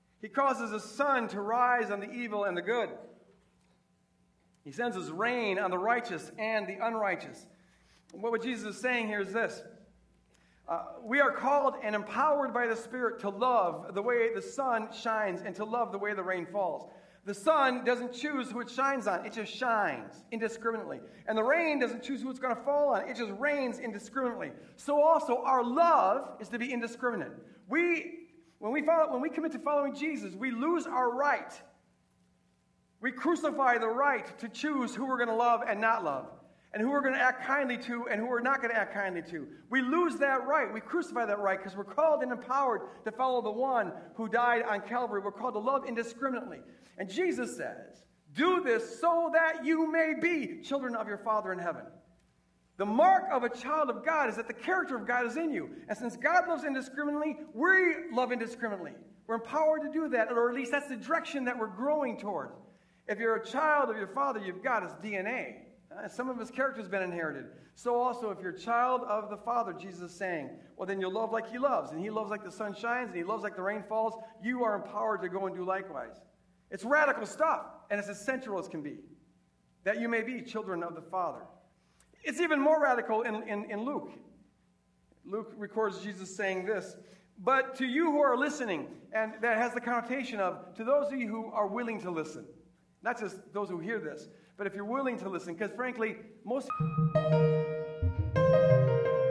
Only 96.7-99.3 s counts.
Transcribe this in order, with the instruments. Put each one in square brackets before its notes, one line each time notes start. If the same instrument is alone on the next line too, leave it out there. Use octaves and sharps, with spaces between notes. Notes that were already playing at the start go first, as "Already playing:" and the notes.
Already playing: [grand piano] D#6
[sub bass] D#3
D#3
[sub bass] D#3 [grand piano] D#5
[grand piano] A#4
[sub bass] F2
G#2
[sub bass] D#3 [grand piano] C5
[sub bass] D#3
[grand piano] D#5
[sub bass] D#3
[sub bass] C3 [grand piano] C5
[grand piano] A#4
C5